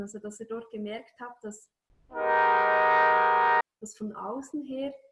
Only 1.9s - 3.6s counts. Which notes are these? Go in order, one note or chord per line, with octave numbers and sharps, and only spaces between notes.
G#3 B3 D#4 G4 A#4